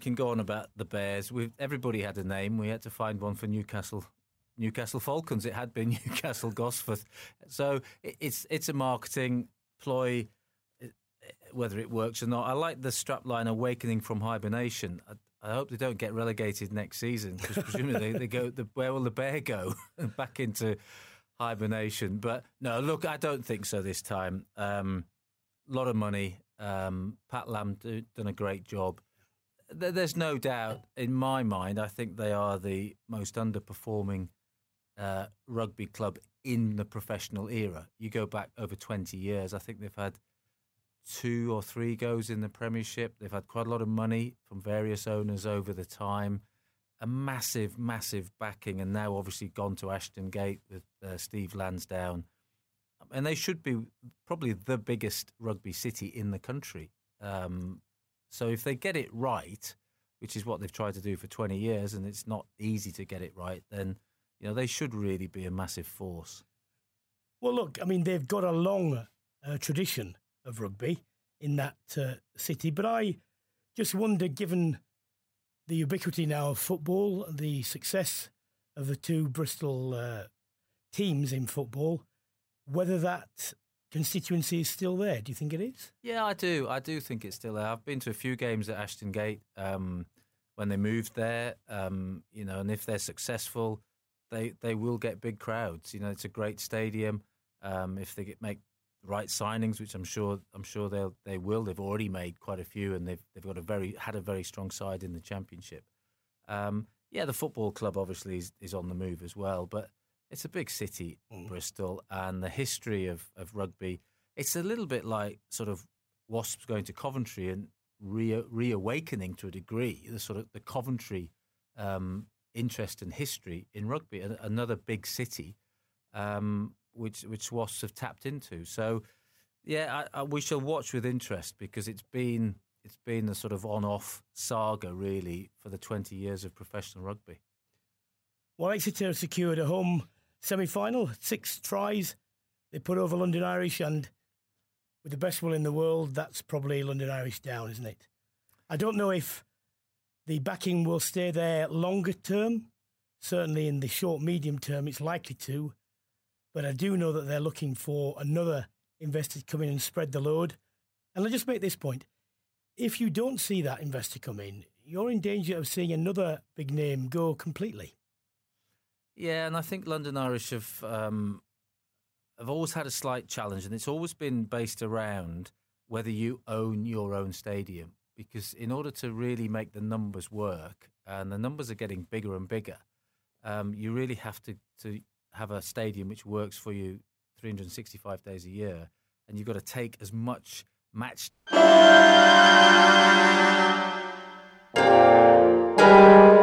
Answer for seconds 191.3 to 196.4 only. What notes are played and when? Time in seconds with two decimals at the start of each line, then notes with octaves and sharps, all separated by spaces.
191.53 F#3 G3 D4 E4 F4 E5 G6
194.76 F2 A#2 A#3 G4
195.78 G3 G#3 A#4 B4 G#5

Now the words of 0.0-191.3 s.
can go on about the Bears. we everybody had a name. We had to find one for Newcastle, Newcastle Falcons. It had been Newcastle Gosforth, so it's it's a marketing ploy whether it works or not. I like the strapline "Awakening from Hibernation." I, I hope they don't get relegated next season because presumably they go. The, where will the bear go? Back into hibernation. But no, look, I don't think so this time. A um, lot of money. Um, Pat Lam do, done a great job. There's no doubt in my mind. I think they are the most underperforming uh, rugby club in the professional era. You go back over 20 years. I think they've had two or three goes in the Premiership. They've had quite a lot of money from various owners over the time, a massive, massive backing, and now obviously gone to Ashton Gate with uh, Steve Lansdown. And they should be probably the biggest rugby city in the country. Um, so if they get it right, which is what they've tried to do for 20 years, and it's not easy to get it right, then you know they should really be a massive force. Well, look, I mean, they've got a long uh, tradition of rugby in that uh, city. But I just wonder, given the ubiquity now of football, the success of the two Bristol uh, teams in football, whether that constituency is still there. Do you think it is? Yeah, I do. I do think it's still there. I've been to a few games at Ashton Gate um, when they moved there. Um, you know, and if they're successful, they they will get big crowds. You know, it's a great stadium. Um, if they get, make the right signings, which I'm sure I'm sure they'll they will. They've already made quite a few, and they've they've got a very had a very strong side in the championship. Um, yeah, the football club obviously is, is on the move as well, but it's a big city, mm. Bristol, and the history of, of rugby. It's a little bit like sort of Wasps going to Coventry and re- reawakening to a degree the sort of the Coventry um, interest and history in rugby. Another big city. Um, which which Wasps have tapped into. So, yeah, I, I, we shall watch with interest because it's been it's been a sort of on-off saga really for the 20 years of professional rugby. Well, Exeter secured a home semi-final, six tries. They put over London Irish, and with the best will in the world, that's probably London Irish down, isn't it? I don't know if the backing will stay there longer term. Certainly, in the short, medium term, it's likely to. But I do know that they're looking for another investor to come in and spread the load. And I'll just make this point. If you don't see that investor come in, you're in danger of seeing another big name go completely. Yeah, and I think London Irish have um, have always had a slight challenge, and it's always been based around whether you own your own stadium because in order to really make the numbers work, and the numbers are getting bigger and bigger, um, you really have to, to have a stadium which works for you 365 days a year, and you've got to take as much match